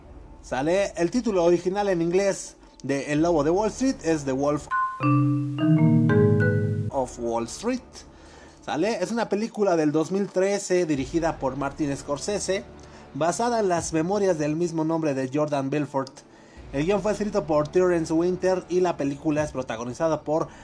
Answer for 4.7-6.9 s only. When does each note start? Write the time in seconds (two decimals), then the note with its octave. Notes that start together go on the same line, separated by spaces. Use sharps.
4.71 C6 F#6
5.00 C3 D4
5.59 D#3 E3 D#4
5.77 A#2 A#3
6.09 G#2 D3 G#3 G#4 G6
6.40 B4 F#6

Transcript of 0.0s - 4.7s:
Sale el título original en inglés de El Lobo de Wall Street es The Wolf